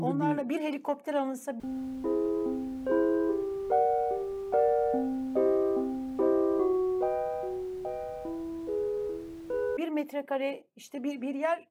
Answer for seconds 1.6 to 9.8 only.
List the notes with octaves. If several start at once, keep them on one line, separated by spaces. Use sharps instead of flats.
C4
E4 G#4 C5
C4
E4 G#4 C5
G4
A#4 D5 F#5
G4
A#4 D5 F#5
C4
E4 G4 C5 D#5
C4
E4 G4 C5 D#5
F#4
B4 D#5 G5
F#4
B4 D#5 G5
E4
G#4 B4
E4
G#4 B4